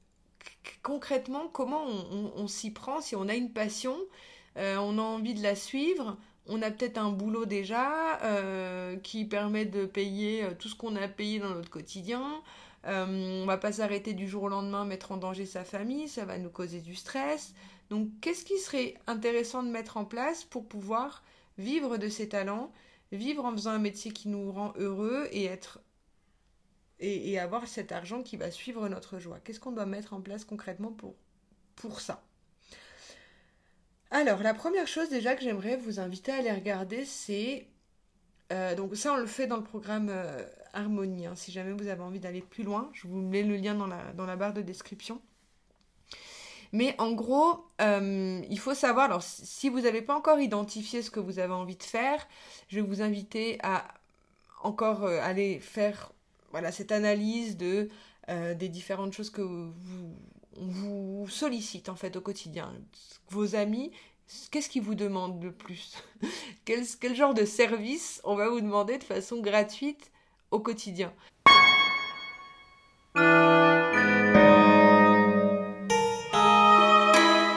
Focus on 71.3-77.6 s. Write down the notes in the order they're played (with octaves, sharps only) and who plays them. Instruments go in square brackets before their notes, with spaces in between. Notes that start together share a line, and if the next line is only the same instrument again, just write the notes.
[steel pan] C#6
[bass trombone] E3 [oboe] D4 [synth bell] F6 D#7
[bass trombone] G#2 [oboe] B3 [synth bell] A6 D7
[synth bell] G3 D5 [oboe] D#4
[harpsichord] A#4 [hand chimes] A5
[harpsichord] G#3 [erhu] D#5 [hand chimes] F5 A#5 E6
[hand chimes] F4 C#6 E6
[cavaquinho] E4 B5